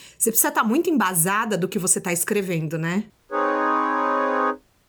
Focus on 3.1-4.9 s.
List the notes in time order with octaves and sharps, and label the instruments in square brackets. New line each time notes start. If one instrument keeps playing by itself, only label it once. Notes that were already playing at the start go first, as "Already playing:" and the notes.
[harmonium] C4 D#4 G#4 B4 C#5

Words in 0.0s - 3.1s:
Você precisa estar tá muito embasada do que você está escrevendo, né?